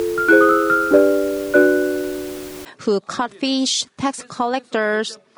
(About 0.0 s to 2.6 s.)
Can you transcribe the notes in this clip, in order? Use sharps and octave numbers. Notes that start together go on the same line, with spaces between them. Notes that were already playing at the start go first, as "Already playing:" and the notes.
Already playing: F4 A4
F6
E4 G#4 C5 F#6
D#6
E6
F6
D4 G4 B4 D5
D4 F#4 B4 D5 F#6